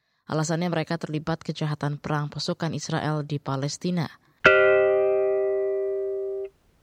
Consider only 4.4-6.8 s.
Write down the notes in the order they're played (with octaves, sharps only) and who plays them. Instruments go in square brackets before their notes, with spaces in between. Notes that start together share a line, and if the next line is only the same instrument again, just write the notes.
[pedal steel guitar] G4 C5 D#5 F6 F#6